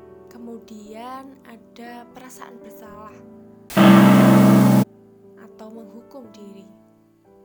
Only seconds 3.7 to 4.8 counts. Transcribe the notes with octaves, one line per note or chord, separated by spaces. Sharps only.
C3 G3 A3 D#4 E4